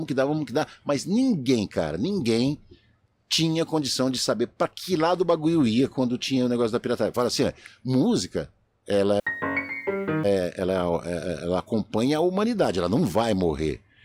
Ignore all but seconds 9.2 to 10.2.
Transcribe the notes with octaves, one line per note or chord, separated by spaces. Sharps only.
A#6
F#1
C#7
C7
G3
D#3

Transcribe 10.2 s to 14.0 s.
é, ela, é- ela acompanha a humanidade, ela não vai morrer.